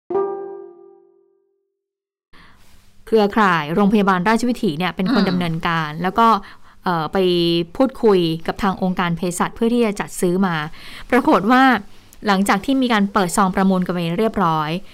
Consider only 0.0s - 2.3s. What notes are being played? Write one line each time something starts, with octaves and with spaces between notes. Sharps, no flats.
F4 G4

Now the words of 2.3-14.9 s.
เครือข่ายโรงพยาบาลราชวิถีเนี่ยเป็นคนดำเนินการ แล้วก็ไปพูดคุยกับทางองค์การเภสัชเพื่อที่จะจัดซื้อมาปรากฏว่าหลังจากที่มีการเปิดซองประมูลกันไปเรียบร้อย